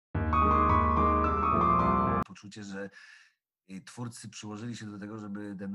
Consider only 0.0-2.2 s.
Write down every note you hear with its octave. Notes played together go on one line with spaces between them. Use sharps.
D#2
C#6 D#6
D#3 G#3
C6 D6
D#2 B5 C#6
D#3 G#3 C6 D6
C2 D6 E6
C#6 D#6
A#2 F3 A3
C6 D6
C2 C6 D6
A#2